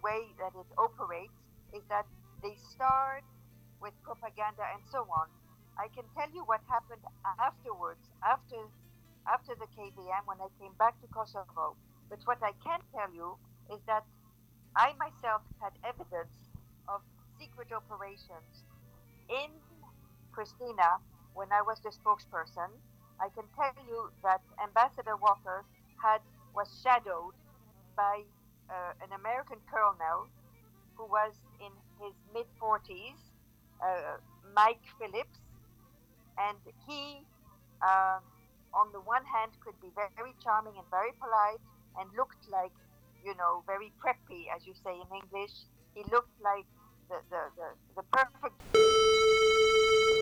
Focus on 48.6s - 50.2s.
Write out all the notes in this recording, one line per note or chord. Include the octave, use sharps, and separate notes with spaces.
A4